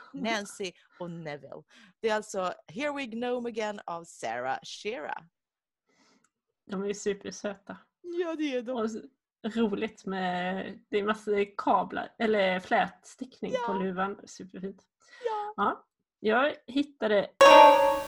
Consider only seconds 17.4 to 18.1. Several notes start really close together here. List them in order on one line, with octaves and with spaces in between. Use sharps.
C#5 D#4 D4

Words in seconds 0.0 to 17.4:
Nancy och Neville. Det är alltså Here We Gnome Again av Sarah Shearer. De är supersöta. Ja, det är de. Och roligt med, det är massor kablar, eller flätstickning ja. på luvan. Superfint. Ja. ja. Jag hittade